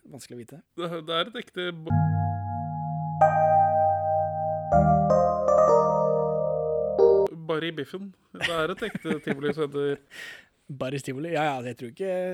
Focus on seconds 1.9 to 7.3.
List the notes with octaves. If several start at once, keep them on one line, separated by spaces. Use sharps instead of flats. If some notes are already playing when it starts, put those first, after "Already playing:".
Already playing: G2 D#3 A#3 F5 G#5
D#5 G5
D#2 D#3 G3 D5 F5
C5 D#5
D5
D#5
A#4 D5
G4 A#4